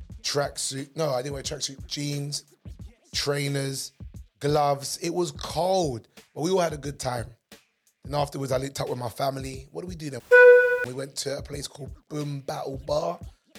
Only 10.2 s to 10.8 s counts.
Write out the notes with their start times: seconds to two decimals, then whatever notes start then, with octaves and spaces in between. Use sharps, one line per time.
10.31 B4